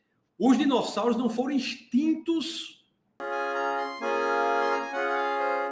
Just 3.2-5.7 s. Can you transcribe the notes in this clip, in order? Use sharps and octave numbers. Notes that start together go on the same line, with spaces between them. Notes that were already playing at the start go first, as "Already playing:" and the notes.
Already playing: C#4 F4 G#4
G#5
A#5
C6
A#3 C#4 F4 G#4 G#5
C6
A#5
G#5
C#4 F4 G#4 F#5
F#5
F5
C5